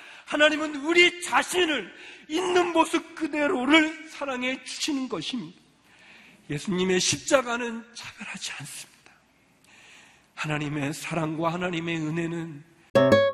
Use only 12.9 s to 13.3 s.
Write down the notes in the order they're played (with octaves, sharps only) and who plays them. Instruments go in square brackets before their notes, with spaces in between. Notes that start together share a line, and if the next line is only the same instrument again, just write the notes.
[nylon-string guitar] C3 C#5
C#5